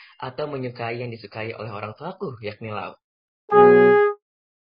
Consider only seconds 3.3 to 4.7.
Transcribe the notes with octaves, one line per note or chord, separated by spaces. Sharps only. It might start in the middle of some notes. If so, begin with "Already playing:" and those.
B2 F#3 B3 G#4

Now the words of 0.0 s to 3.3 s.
atau menyukai yang disukai oleh orang tuaku, yakni laut.